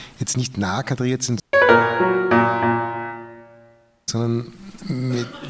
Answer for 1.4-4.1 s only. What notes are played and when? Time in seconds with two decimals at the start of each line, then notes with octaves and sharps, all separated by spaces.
1.53 C#5
1.62 B4
1.69 A#2 A#4
2.00 F#3
2.31 A#2
2.62 A#2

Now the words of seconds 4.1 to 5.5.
sondern mit,